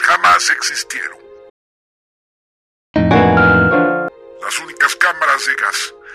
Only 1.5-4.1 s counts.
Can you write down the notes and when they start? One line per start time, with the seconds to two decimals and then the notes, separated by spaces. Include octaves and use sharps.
2.96 F2 A2 D#4
3.11 D3 E3 A#3 F#4 G#5
3.37 F6
3.71 D3 F3 C#5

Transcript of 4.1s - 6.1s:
Las únicas cámaras de gas